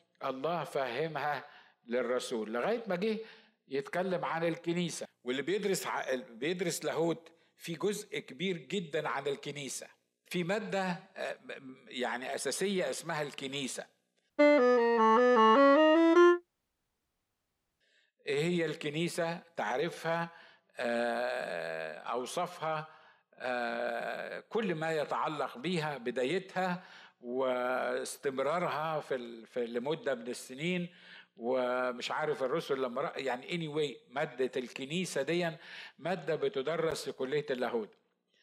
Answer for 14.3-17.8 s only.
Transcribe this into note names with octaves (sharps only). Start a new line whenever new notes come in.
D4
B3
A#3
A3
B3
A3
C#4
D#4
E4
F4